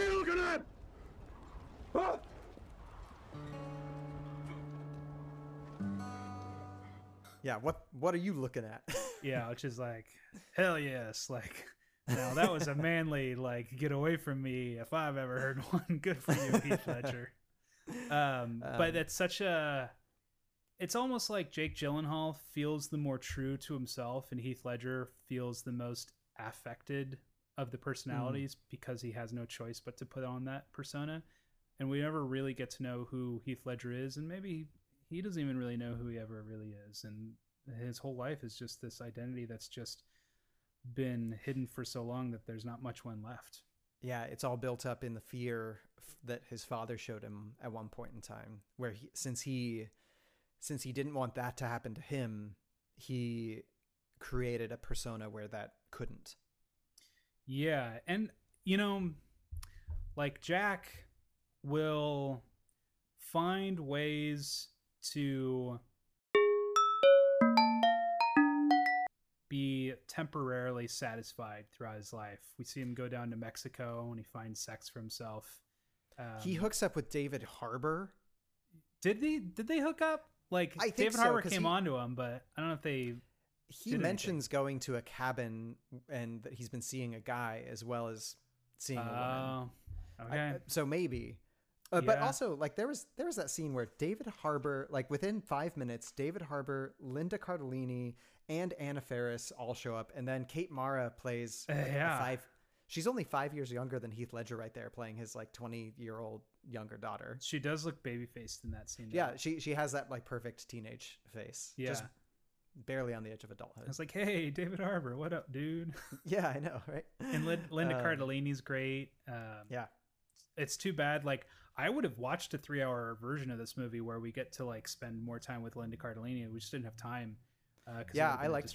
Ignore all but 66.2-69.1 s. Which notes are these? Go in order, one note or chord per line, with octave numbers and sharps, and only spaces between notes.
G#4
E6
C#5
A#3
A5
F5
A#5
D4
F#5
B6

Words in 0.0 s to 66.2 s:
you looking at? Huh? Yeah, what what are you looking at? yeah, which is like, hell yes, like. Now that was a manly like get away from me if I've ever heard one. Good for you, Heath Ledger. Um, but that's such a. It's almost like Jake Gyllenhaal feels the more true to himself, and Heath Ledger feels the most affected of the personalities hmm. because he has no choice but to put on that persona. And we never really get to know who Heath Ledger is, and maybe he doesn't even really know who he ever really is. And his whole life is just this identity that's just been hidden for so long that there's not much one left. yeah, it's all built up in the fear f- that his father showed him at one point in time, where he since he since he didn't want that to happen to him, he created a persona where that couldn't. Yeah, and you know, like Jack will find ways to